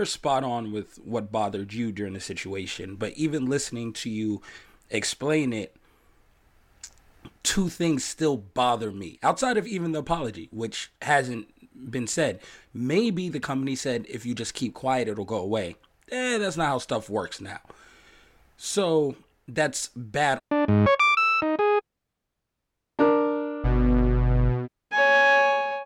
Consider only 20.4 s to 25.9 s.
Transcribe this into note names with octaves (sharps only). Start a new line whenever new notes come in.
D4
G#2
C#5
D6
E6
D#4
G#4
D4 A#4
G1 B2
C#5 G#5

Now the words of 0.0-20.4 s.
spot on with what bothered you during the situation. But even listening to you explain it, two things still bother me outside of even the apology, which hasn't been said. Maybe the company said if you just keep quiet, it'll go away. Eh, that's not how stuff works now. So that's bad